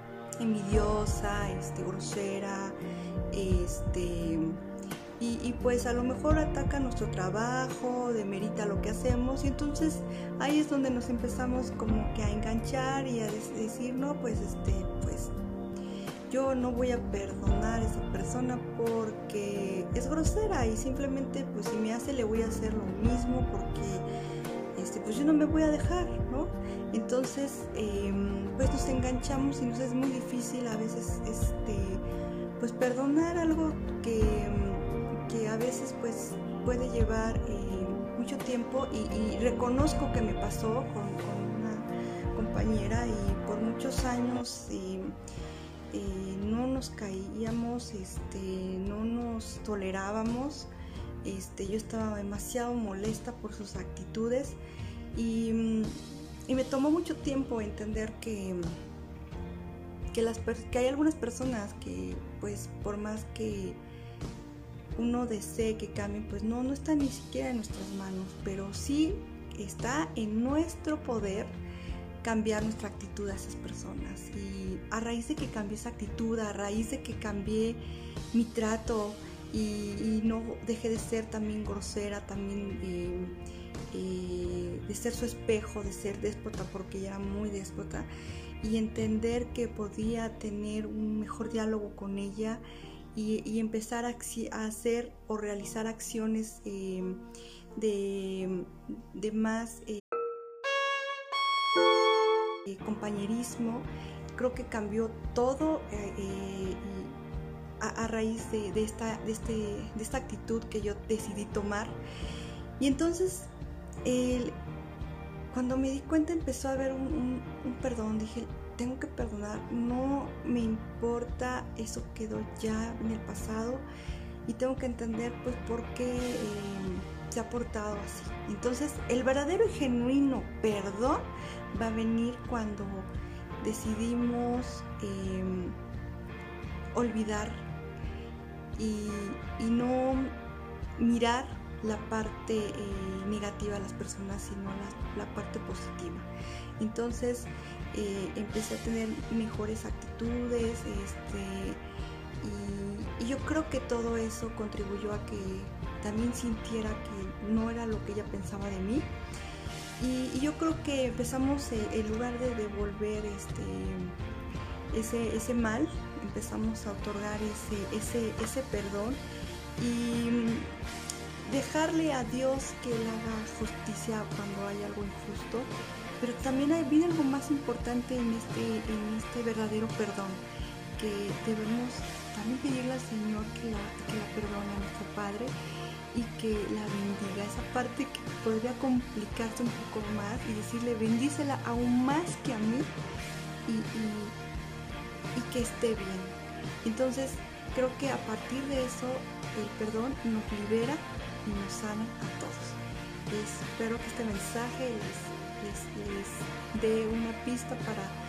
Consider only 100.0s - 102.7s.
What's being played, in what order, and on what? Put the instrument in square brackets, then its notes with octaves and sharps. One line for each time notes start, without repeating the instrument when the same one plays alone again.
[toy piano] A#4
[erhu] C#5
C#6
[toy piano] F4 C5 [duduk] A4